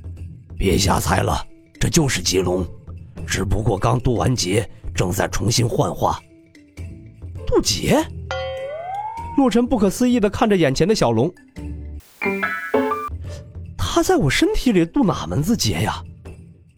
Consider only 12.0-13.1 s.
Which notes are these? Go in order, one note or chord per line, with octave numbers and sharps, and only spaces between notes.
G3 C7 D7
E6 F#6 G#6 A6 B6 C#7
C4 A4 C#5
D6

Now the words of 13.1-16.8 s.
他在我身体里渡哪门子劫呀？